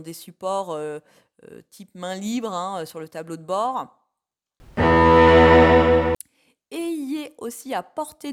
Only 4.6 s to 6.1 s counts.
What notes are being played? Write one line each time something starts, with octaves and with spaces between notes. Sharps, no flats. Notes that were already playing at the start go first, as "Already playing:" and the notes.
E2 E3 B3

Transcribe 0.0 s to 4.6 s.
des supports type main libre hein, sur le tableau de bord